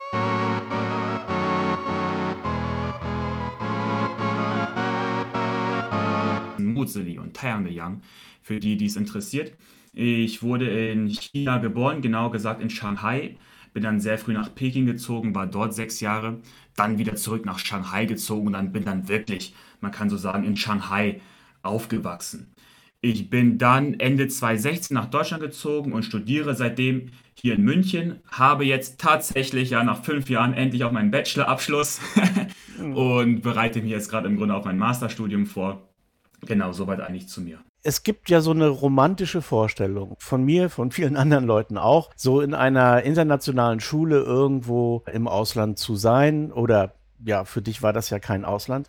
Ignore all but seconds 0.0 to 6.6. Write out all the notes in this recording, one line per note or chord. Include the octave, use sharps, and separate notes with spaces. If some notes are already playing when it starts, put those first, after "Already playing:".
Already playing: C#5
A2 F#3 A#3 C#4
A2 F#3 A#3 C#4 D5
D#5
D#5
E5
F#2 D#3 F#3 A3 C#4 C#5
F#2 D#3 F#3 A3 C#4
E2 B2 G#3 C5
C#5
C#5
D5
E2 B2 G#3
C5
B4
A2 F3 G#3 C#4 C5
B4
C5
A2 F3 G#3 C#4 C#5
D#5
F#5
F5
A#2 F#3 A#3 C#4 F#5
G5
A#2 F#3 A#3 C#4 E5
F5
G#2 F3 A3 C#4 D#5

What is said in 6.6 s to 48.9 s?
ein Muzeli und Taiyang Liang, für die, die es interessiert. Ich wurde in China geboren, genau gesagt in Shanghai bin dann sehr früh nach Peking gezogen, war dort sechs Jahre, dann wieder zurück nach Shanghai gezogen und dann bin dann wirklich, man kann so sagen, in Shanghai aufgewachsen. Ich bin dann Ende 2016 nach Deutschland gezogen und studiere seitdem hier in München. Habe jetzt tatsächlich ja nach fünf Jahren endlich auch meinen Bachelorabschluss und bereite mich jetzt gerade im Grunde auf mein Masterstudium vor. Genau, soweit eigentlich zu mir es gibt ja so eine romantische Vorstellung von mir, von vielen anderen Leuten auch, so in einer internationalen Schule irgendwo im Ausland zu sein oder ja, für dich war das ja kein Ausland